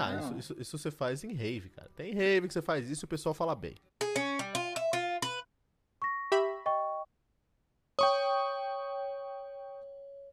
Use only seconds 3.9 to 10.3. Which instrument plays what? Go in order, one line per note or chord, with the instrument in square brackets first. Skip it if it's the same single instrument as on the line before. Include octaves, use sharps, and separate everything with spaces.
[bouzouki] G#4
C#4
G3
F4
E5
F4
B4
[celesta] C#6 A#6
[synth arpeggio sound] G4 E5 B5
[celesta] D#5 G5 C#6
[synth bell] C#5 [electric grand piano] G5 C#6 D#6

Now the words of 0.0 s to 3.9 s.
Ah, isso, isso, isso, você faz em rave, cara. Tem rave que você faz isso e o pessoal fala bem.